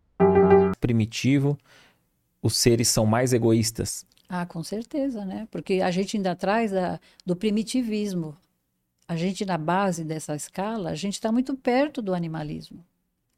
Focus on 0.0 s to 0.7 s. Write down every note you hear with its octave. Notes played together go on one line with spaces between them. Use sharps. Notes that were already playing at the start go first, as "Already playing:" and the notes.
F#2 G4
G4
F#2
G4